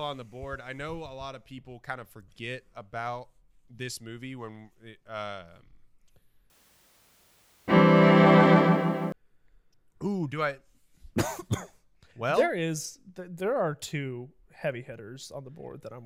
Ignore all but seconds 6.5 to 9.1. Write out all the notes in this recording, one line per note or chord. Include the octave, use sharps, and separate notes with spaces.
E3 G3 C4 D4 E4